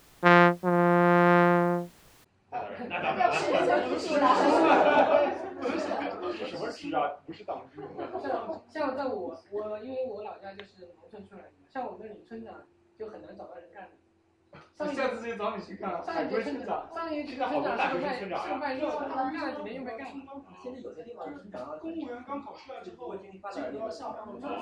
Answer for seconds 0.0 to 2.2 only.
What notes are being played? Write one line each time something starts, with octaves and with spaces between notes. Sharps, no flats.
F3
F3